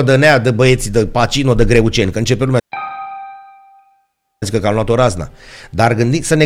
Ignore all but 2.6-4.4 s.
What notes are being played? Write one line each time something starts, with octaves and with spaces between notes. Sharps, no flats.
G5 D#6